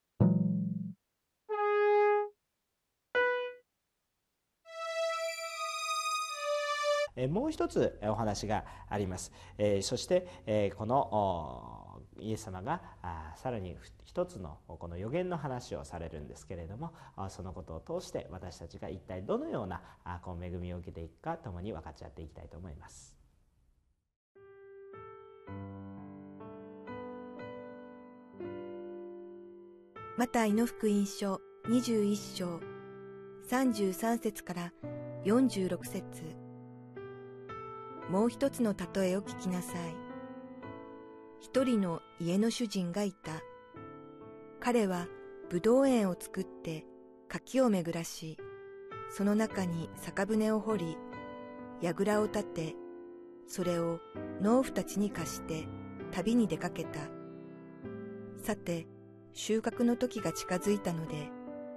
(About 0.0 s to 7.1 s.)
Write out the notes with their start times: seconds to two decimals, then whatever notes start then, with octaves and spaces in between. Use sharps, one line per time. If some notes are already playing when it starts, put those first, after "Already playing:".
0.20 A#2 E3 F#3 G#3
1.50 G#4
3.15 B4
4.64 E5
5.08 D7
5.42 D#6
6.28 D5